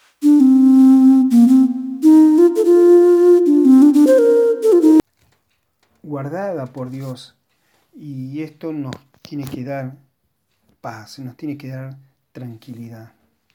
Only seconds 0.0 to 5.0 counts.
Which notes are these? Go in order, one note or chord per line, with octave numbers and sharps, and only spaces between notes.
D4
C4
A#3
C4
D#4
F4
A4
F4
D4
C4
D4
D4
C5
A#4
A4
F4
D#4